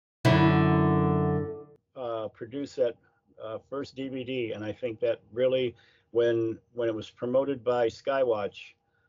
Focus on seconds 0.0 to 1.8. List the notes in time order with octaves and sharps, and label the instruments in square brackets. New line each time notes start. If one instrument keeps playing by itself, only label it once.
[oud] F#2 D3 E4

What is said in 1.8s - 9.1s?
uh, produced that uh, first DVD, and I think that really, when when it was promoted by Skywatch,